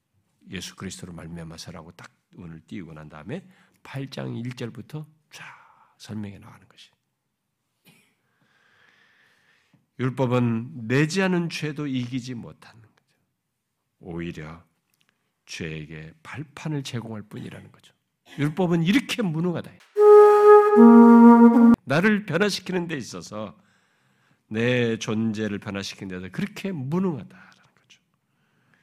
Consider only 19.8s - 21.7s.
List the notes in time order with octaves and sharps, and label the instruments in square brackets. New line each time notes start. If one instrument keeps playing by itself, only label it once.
[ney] G#4
A#3
C#4
A#3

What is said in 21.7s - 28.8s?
나를 변화시키는 데 있어서 내 존재를 변화시키는 데서 그렇게 무능하다라는 거죠.